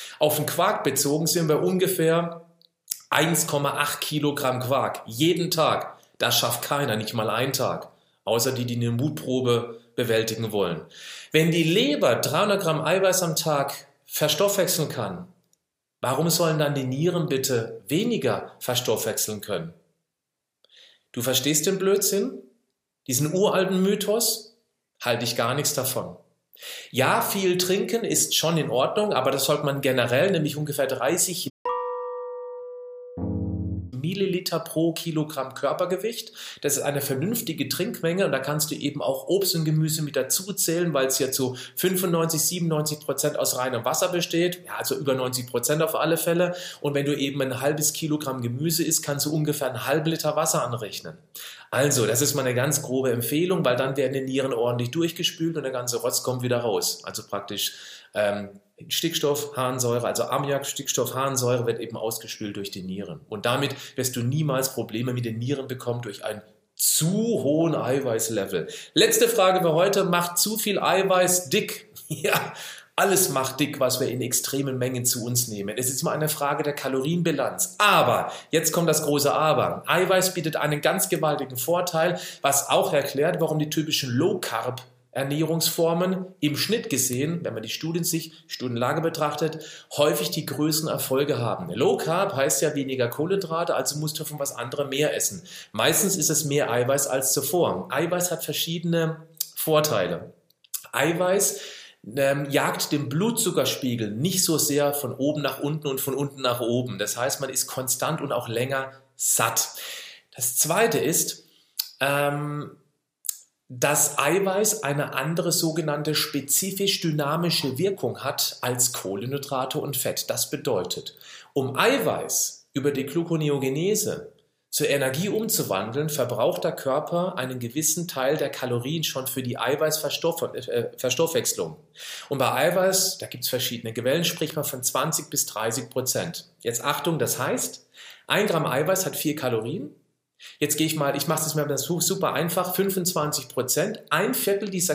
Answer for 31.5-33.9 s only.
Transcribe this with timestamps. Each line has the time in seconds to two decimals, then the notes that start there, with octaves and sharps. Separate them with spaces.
31.65 B4 A#5 B5 D6
33.17 F2 G#2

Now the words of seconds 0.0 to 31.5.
Auf den Quark bezogen sind wir ungefähr 1,8 Kilogramm Quark. Jeden Tag. Das schafft keiner, nicht mal einen Tag. Außer die, die eine Mutprobe bewältigen wollen. Wenn die Leber 300 Gramm Eiweiß am Tag verstoffwechseln kann, warum sollen dann die Nieren bitte weniger verstoffwechseln können? Du verstehst den Blödsinn? Diesen uralten Mythos? Halte ich gar nichts davon. Ja, viel trinken ist schon in Ordnung, aber das sollte man generell, nämlich ungefähr 30